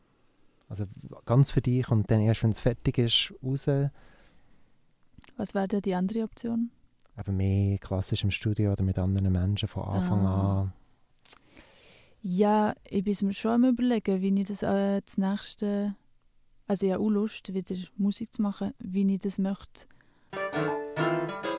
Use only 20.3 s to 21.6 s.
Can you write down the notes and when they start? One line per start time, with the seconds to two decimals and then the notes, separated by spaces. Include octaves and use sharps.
20.33 G3 D5
20.52 F#2 D#3 A3 B3 D4
20.67 A5
20.96 D#3 E3 A3 C4 F4
21.29 G3
21.43 G3 E4 G#4 C5 C#5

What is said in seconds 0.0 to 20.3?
Also ganz für dich und dann erst, wenn es fertig ist, raus, Was wäre denn die andere Option? eben mehr klassisch im Studio oder mit anderen Menschen von Anfang Ah. an. Ja, ich bin mir schon am überlegen, wie ich das äh, das nächste, also ich habe auch Lust, wieder Musik zu machen, wie ich das möchte